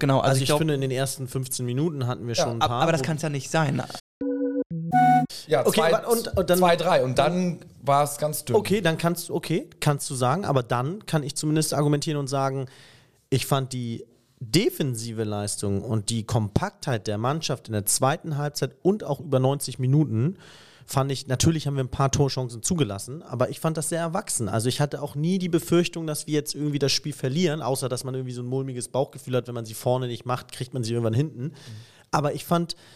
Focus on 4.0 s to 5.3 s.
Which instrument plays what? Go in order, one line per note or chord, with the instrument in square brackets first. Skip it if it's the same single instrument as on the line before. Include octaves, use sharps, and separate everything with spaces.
[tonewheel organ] C#4 B4
E3
[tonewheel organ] D#3 B3 C4 [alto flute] F#5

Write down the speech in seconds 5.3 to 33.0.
Ja, Okay, zwei, und- und dann- zwei, drei. Und dann war es ganz dünn. Okay, dann kannst du, okay, kannst du sagen, aber dann kann ich zumindest argumentieren und sagen, ich fand die defensive Leistung und die Kompaktheit der Mannschaft in der zweiten Halbzeit und auch über 90 Minuten fand ich, natürlich haben wir ein paar Torchancen zugelassen, aber ich fand das sehr erwachsen. Also ich hatte auch nie die Befürchtung, dass wir jetzt irgendwie das Spiel verlieren, außer dass man irgendwie so ein mulmiges Bauchgefühl hat, wenn man sie vorne nicht macht, kriegt man sie irgendwann hinten. Aber ich fand,